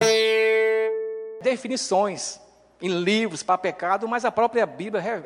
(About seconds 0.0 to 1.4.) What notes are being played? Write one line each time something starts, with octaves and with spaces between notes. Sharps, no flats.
A3